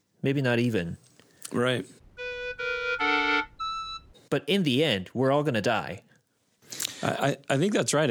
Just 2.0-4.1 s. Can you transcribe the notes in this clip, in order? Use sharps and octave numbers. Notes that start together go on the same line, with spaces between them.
B4
A#4 B4
D4 A4 A#4 F#5
E6